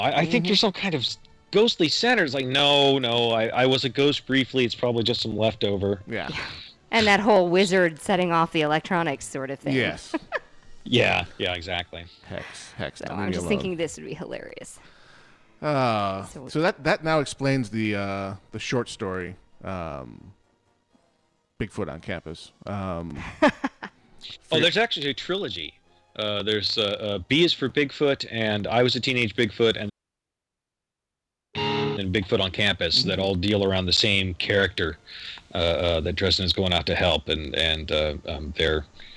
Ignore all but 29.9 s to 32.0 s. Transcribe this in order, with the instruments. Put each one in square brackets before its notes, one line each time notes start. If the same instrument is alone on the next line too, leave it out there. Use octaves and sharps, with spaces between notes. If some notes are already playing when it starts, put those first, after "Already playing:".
[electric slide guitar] A2 D3 A#5 [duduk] G#4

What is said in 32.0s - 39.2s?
then Bigfoot on campus that all deal around the same character uh, uh, that Dresden is going out to help, and and uh, um, they're